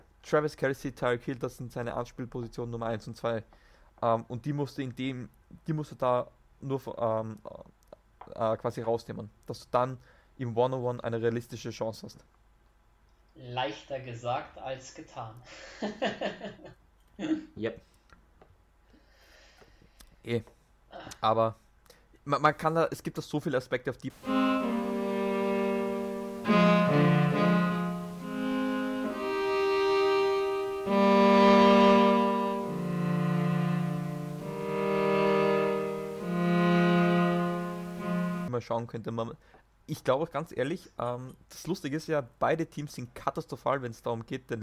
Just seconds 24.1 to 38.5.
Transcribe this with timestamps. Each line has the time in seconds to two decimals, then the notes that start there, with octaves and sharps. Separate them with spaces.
24.25 G#3 C4
24.69 G3 A#3
26.46 F3 G#3
26.90 D3 F3
27.34 F3 G#3
28.23 G#3 C4
29.12 D#4 G4
30.89 G3 A#3
32.65 D3 F3
34.42 D#3 G3
36.20 F3 G#3
37.98 F3 G#3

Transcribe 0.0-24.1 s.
Travis Kelsey, Tyreek Hill, das sind seine Anspielpositionen Nummer 1 und 2 ähm, und die musst du in dem, die musst du da nur ähm, äh, quasi rausnehmen, dass du dann im One-on-One eine realistische Chance hast. Leichter gesagt als getan. Yep. Eh. Aber man, man kann da, es gibt da so viele Aspekte, auf die